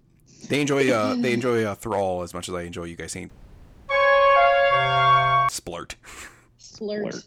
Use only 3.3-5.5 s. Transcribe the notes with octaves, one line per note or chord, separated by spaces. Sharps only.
C5 C#5 G#5 C#6
F5
C3 C5 C#6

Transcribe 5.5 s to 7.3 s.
Splurt. Splurt. Splurt.